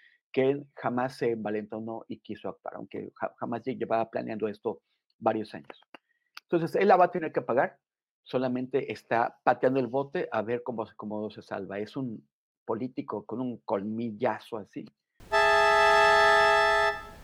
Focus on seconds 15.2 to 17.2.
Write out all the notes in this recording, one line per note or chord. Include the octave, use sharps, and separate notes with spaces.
G#4 E5 A5